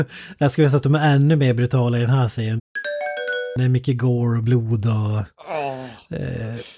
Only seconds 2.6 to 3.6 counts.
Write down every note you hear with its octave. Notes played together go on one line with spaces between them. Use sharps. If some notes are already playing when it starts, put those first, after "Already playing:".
G#6
D5 G6
F#5
G6
B4 G6
F#6
B4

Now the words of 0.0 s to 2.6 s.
jag skulle säga att de är ännu mer brutala i den här serien.